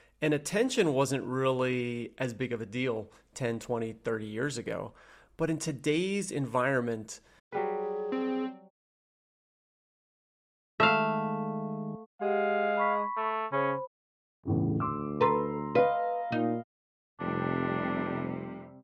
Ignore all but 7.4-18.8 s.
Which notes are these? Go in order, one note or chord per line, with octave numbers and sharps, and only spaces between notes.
F#3 G3 G#4 B4
C4
D#3 G#3 A3 E5 F5
G#3 G4 F5 F#5
B5 C#6 B6
A3
C#3 C#4 C5 B5
G1 E2 A2 C#3
D2 C6 D6 E6
A4 B4 A#5 C6
B4 D#5 F5
A#2 D#4
F1 C3 G3 D4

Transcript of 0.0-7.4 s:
And attention wasn't really as big of a deal 10, 20, 30 years ago. But in today's environment,